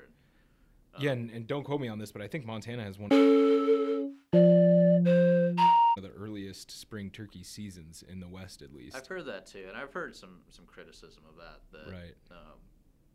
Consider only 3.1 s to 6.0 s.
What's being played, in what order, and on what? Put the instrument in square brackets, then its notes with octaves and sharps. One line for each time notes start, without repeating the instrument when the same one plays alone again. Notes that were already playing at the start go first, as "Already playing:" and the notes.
[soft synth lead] C#4 [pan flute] A4
[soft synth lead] F3 [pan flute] D5
[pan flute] C5
A#5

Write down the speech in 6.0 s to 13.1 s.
of the earliest spring turkey seasons in the West, at least. I've heard that too, and I've heard some some criticism of that. That Right. Um,